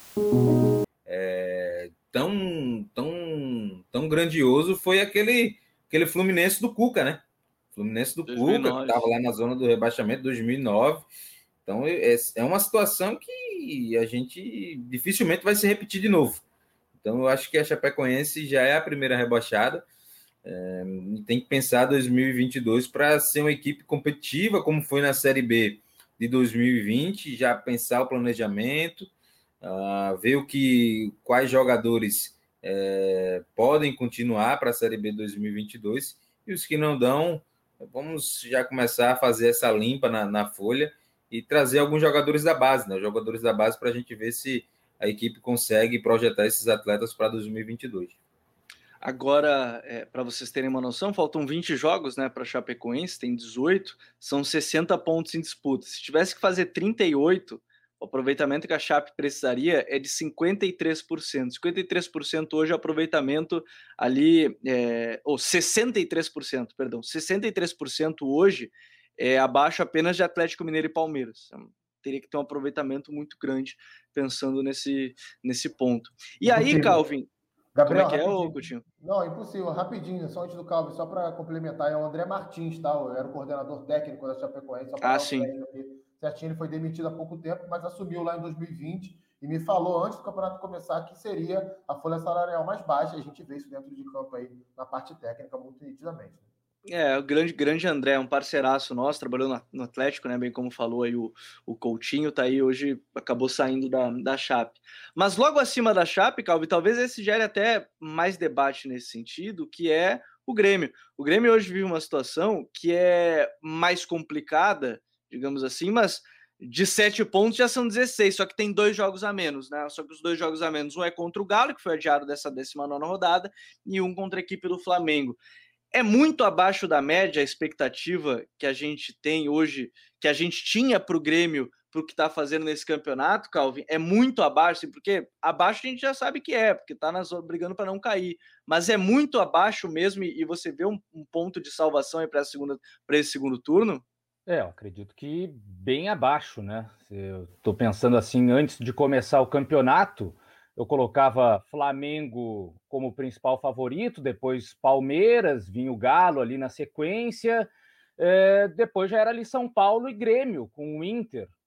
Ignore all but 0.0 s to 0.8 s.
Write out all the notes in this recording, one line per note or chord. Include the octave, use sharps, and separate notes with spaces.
G#3
B2
D#4
G#3